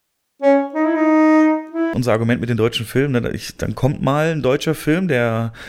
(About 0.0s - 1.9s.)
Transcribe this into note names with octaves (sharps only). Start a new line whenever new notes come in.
C#4
D#4
E4
D#4
E4